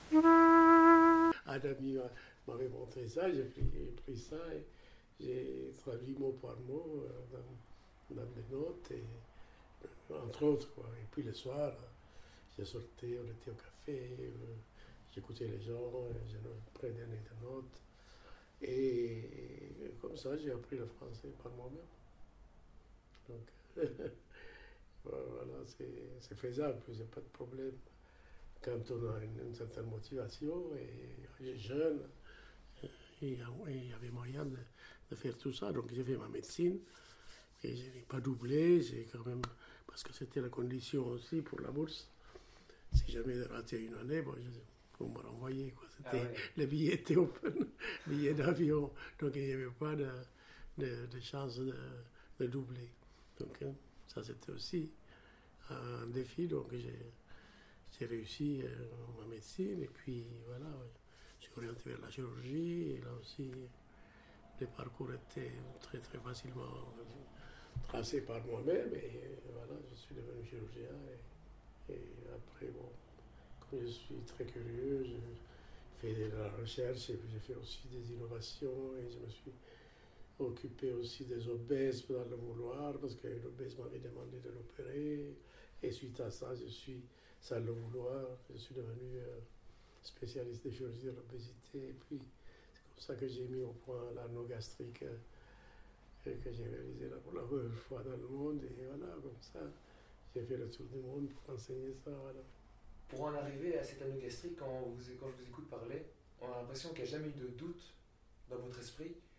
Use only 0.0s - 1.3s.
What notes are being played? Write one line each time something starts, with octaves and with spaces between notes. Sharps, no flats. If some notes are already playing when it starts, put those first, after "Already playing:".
D#4
E4